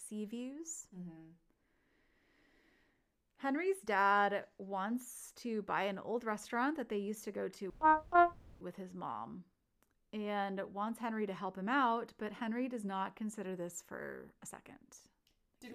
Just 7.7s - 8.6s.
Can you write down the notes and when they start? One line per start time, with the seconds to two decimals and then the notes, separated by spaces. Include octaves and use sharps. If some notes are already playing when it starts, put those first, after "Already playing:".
7.83 D#4
8.14 F4